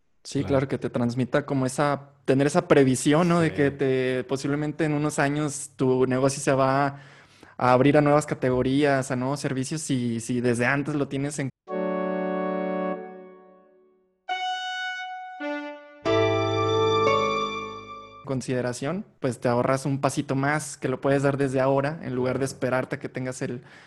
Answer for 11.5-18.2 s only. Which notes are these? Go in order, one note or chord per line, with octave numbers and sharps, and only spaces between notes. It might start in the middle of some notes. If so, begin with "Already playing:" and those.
F#3 A3 D4 F#4 C#5
F#5
D4
G#1 E4 G4 A4 D6
C#5